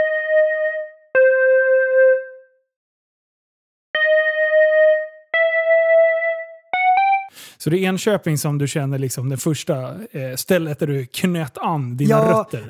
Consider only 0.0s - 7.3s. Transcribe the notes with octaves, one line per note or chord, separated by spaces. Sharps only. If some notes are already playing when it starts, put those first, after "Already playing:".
Already playing: D#5
C5
D#5
E5
F#5
G5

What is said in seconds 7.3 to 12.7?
så det är Enköping som du känner liksom det första eh, stället där du knöt an dina Ja, rötter?